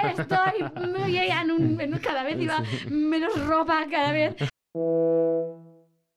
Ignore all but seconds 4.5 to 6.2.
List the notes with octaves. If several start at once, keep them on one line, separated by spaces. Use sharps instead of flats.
E3